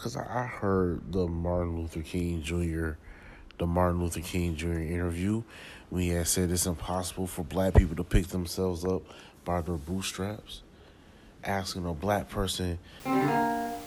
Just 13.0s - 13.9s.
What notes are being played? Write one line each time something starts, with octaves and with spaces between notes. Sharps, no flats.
C4
G3
D3
A#3